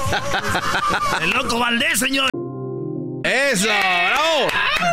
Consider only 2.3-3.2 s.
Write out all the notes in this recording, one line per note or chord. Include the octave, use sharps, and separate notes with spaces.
C3 F4
G3
D#3
C3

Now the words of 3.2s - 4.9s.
Eso, bravo.